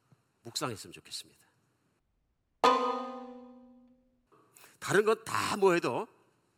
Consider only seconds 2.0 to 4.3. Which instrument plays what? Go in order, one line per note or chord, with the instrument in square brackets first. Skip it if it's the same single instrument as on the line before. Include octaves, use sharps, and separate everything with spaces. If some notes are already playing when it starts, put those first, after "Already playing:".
[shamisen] B3 C4 B4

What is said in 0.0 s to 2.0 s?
묵상했으면 좋겠습니다.